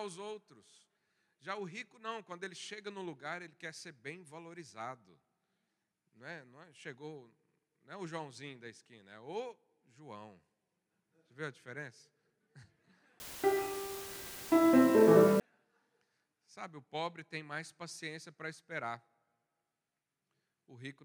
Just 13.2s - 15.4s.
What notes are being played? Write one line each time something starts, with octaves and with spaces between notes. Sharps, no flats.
G4
E4
C4
A3
E3
G3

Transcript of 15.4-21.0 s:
Sabe, o pobre tem mais paciência para esperar. O rico